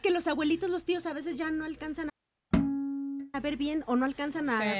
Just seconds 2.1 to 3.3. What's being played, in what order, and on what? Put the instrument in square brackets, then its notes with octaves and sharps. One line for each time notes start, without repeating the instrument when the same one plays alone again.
[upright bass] C#4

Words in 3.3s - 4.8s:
a ver bien o no alcanzan a Sí.